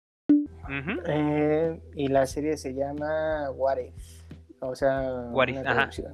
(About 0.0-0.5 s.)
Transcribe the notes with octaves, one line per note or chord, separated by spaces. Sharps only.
D4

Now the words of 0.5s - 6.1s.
Uh -huh. eh, y la serie se llama What If. O sea, What if, ajá.